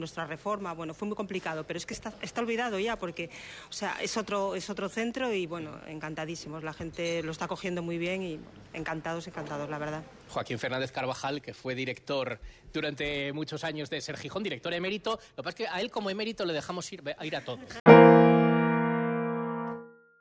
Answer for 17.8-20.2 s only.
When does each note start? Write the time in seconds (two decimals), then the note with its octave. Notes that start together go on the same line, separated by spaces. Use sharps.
17.86 E3 A#3 A#4 C5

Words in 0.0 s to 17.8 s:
nuestra reforma, bueno, fue muy complicado, pero es que está, está olvidado ya porque, o sea, es otro, es otro centro y, bueno, encantadísimos, la gente lo está cogiendo muy bien y encantados, encantados, la verdad. Joaquín Fernández Carvajal, que fue director durante muchos años de Ser Gijón, director emérito. Lo que pasa es que a él como emérito le dejamos ir a, ir a todo.